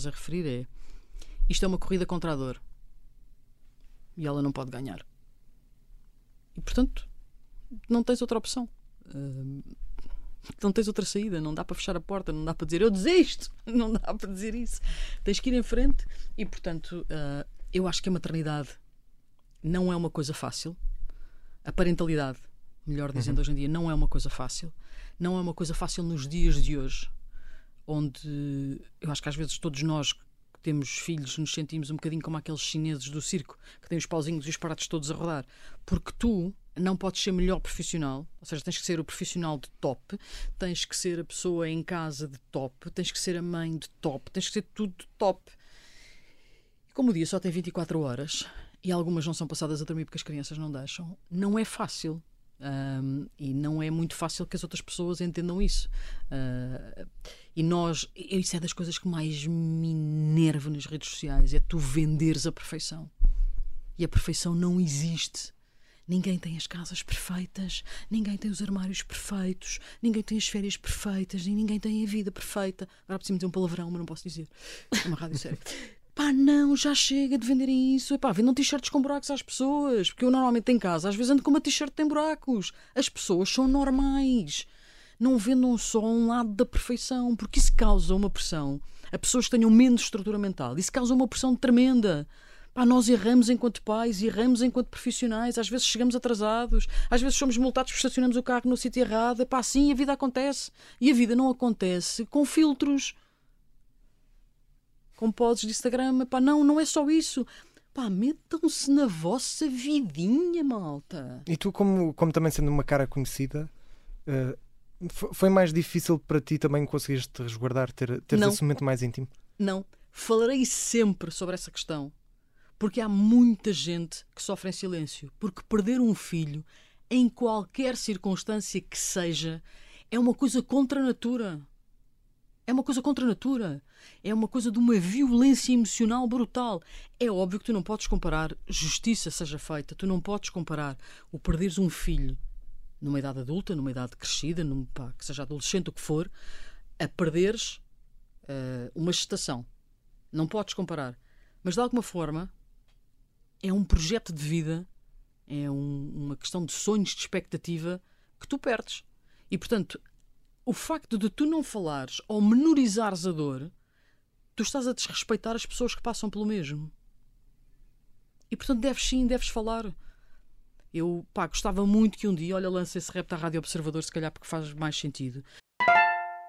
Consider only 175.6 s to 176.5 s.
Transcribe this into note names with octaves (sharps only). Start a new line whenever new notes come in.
B5
F5
A5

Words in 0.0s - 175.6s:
a referir, é isto é uma corrida contra a dor. E ela não pode ganhar. E portanto, não tens outra opção. Uh, não tens outra saída. Não dá para fechar a porta, não dá para dizer eu desisto. Não dá para dizer isso. Tens que ir em frente. E portanto, uh, eu acho que a maternidade não é uma coisa fácil. A parentalidade, melhor dizendo, uhum. hoje em dia, não é uma coisa fácil. Não é uma coisa fácil nos dias de hoje, onde eu acho que às vezes todos nós temos filhos, nos sentimos um bocadinho como aqueles chineses do circo, que têm os pauzinhos e os pratos todos a rodar. Porque tu não podes ser melhor profissional, ou seja, tens que ser o profissional de top, tens que ser a pessoa em casa de top, tens que ser a mãe de top, tens que ser tudo de top. E como o dia só tem 24 horas e algumas não são passadas a dormir porque as crianças não deixam, não é fácil. Um, e não é muito fácil que as outras pessoas entendam isso. Uh, e nós, isso é das coisas que mais me enerva nas redes sociais: é tu venderes a perfeição. E a perfeição não existe. Ninguém tem as casas perfeitas, ninguém tem os armários perfeitos, ninguém tem as férias perfeitas e ninguém tem a vida perfeita. Agora preciso dizer um palavrão, mas não posso dizer. É uma rádio séria. Pá, não, já chega de venderem isso. Epá, vendam t-shirts com buracos às pessoas. Porque eu normalmente em casa, às vezes ando com uma t-shirt que tem buracos. As pessoas são normais. Não vendam só um lado da perfeição, porque isso causa uma pressão a pessoas que tenham menos estrutura mental. Isso causa uma pressão tremenda. Pá, nós erramos enquanto pais, erramos enquanto profissionais, às vezes chegamos atrasados, às vezes somos multados porque estacionamos o carro no sítio errado. Pá, sim, a vida acontece. E a vida não acontece com filtros, com podes de Instagram. Pá, não, não é só isso. Pá, metam-se na vossa vidinha, malta. E tu, como, como também sendo uma cara conhecida, uh, foi mais difícil para ti também conseguires te resguardar, ter, ter esse momento mais íntimo? Não. Falarei sempre sobre essa questão porque há muita gente que sofre em silêncio. Porque perder um filho, em qualquer circunstância que seja, é uma coisa contra a natura. É uma coisa contra a natura. É uma coisa de uma violência emocional brutal. É óbvio que tu não podes comparar, justiça seja feita, tu não podes comparar o perderes um filho numa idade adulta, numa idade crescida, num, pá, que seja adolescente, o que for, a perderes uh, uma gestação. Não podes comparar. Mas de alguma forma, é um projeto de vida, é um, uma questão de sonhos, de expectativa que tu perdes. E portanto, o facto de tu não falares ou menorizares a dor, tu estás a desrespeitar as pessoas que passam pelo mesmo. E portanto, deves sim, deves falar. Eu pá, gostava muito que um dia, olha, lance esse repto à Rádio Observador, se calhar porque faz mais sentido,